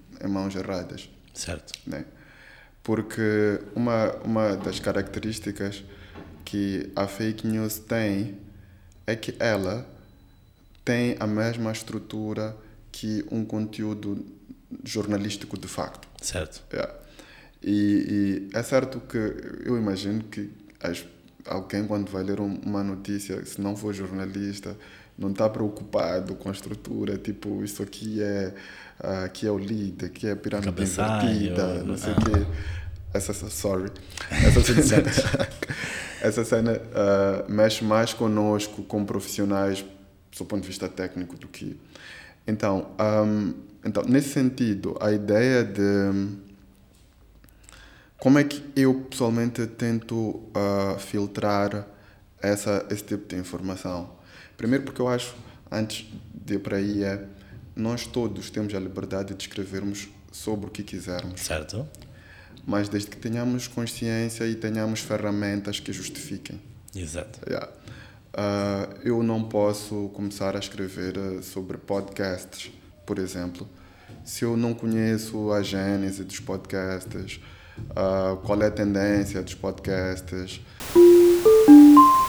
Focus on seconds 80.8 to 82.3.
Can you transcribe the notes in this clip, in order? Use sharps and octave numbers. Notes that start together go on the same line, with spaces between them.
F4
A4
D4
C6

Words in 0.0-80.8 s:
em mãos erradas. Certo. Né? Porque uma, uma das características que a fake news tem é que ela tem a mesma estrutura que um conteúdo jornalístico de facto. Certo. Yeah. E, e, é certo que eu imagino que as, alguém, quando vai ler uma notícia, se não for jornalista, não está preocupado com a estrutura, tipo, isso aqui é, aqui é o lead, aqui é a pirâmide invertida, não sei o quê. essa sorry, essa cena, essa cena uh, mexe mais conosco como profissionais do ponto de vista técnico do que. Então um, então nesse sentido a ideia de como é que eu pessoalmente tento uh, filtrar essa esse tipo de informação primeiro porque eu acho antes de ir para aí é nós todos temos a liberdade de escrevermos sobre o que quisermos Certo. mas desde que tenhamos consciência e tenhamos ferramentas que justifiquem. Exato. Yeah. Uh, eu não posso começar a escrever uh, sobre podcasts, por exemplo, se eu não conheço a gênese dos podcasts, uh, qual é a tendência dos podcasts,